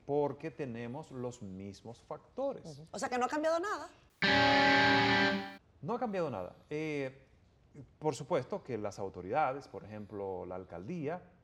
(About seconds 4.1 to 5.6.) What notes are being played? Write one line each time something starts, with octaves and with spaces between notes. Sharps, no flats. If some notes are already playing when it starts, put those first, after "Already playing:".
G3 C#4